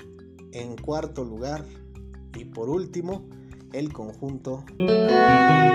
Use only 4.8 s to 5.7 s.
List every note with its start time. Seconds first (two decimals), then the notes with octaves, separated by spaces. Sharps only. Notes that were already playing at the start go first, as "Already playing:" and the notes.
Already playing: F#3
4.88 A3
5.09 B3 F#4
5.29 C3
5.48 D#3